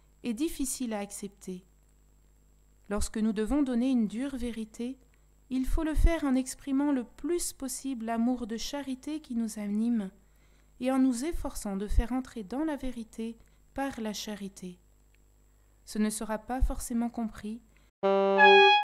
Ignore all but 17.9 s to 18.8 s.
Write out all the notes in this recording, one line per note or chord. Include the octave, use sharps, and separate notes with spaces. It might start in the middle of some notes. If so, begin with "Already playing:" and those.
G3
G4 G#5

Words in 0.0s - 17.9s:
et difficile à accepter. Lorsque nous devons donner une dure vérité, il faut le faire en exprimant le plus possible l'amour de charité qui nous anime et en nous efforçant de faire entrer dans la vérité par la charité. Ce ne sera pas forcément compris,